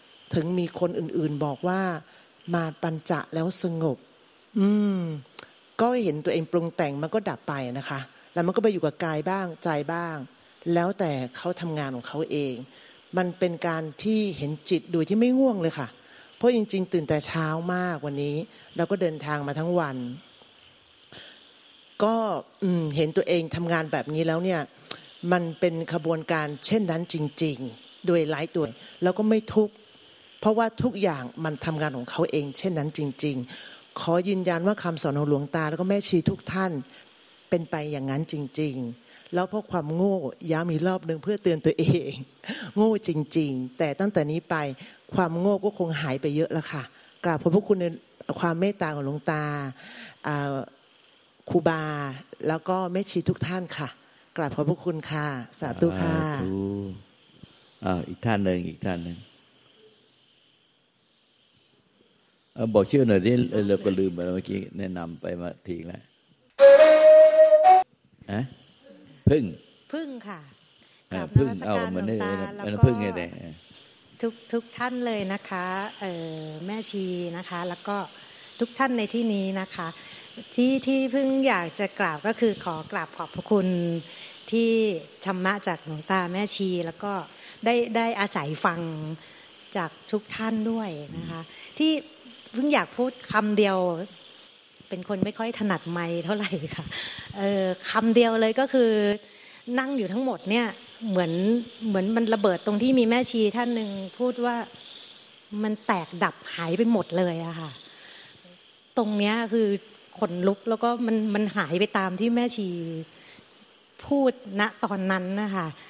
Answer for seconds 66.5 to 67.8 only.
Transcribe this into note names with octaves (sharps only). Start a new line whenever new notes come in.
C#5
D#5
F#5